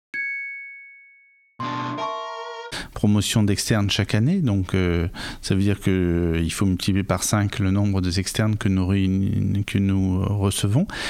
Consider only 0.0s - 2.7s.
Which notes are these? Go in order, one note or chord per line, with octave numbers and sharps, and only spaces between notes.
G#6 C#7
B2 D4 C6
A#4 E5 A5 C#6